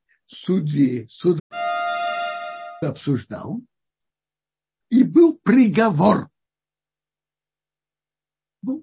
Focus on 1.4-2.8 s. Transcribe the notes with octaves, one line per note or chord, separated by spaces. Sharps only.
D#5 F5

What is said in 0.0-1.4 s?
судьи, суд